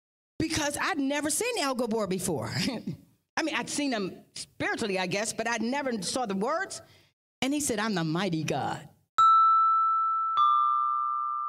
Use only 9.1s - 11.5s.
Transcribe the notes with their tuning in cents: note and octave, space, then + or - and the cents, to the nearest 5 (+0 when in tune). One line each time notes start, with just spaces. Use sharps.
E6 +5
D6 +30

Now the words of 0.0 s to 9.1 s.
Because I'd never seen El Gibbor before. I mean, I'd seen him spiritually, I guess, but I never saw the words. And he said, I'm the mighty God.